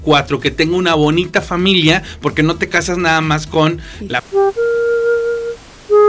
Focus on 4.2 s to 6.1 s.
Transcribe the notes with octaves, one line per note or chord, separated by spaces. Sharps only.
G4
A#4
G#4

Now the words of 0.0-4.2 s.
Cuatro, que tenga una bonita familia, porque no te casas nada más con Sí, la